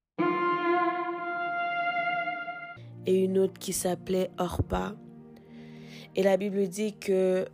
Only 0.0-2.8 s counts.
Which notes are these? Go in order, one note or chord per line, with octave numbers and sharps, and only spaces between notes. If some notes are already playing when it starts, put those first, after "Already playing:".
F4
F5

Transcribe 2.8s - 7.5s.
et une autre qui s'appelait Orpa. Et la Bible dit que